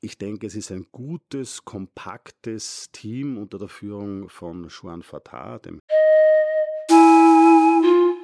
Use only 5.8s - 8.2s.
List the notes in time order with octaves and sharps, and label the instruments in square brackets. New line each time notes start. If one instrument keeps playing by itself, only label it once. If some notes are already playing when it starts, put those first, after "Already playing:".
[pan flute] D#5
[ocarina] E4 [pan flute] G#5
[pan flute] F4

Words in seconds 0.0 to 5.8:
Ich denke, es ist ein gutes, kompaktes Team unter der Führung von Juan Fatah, dem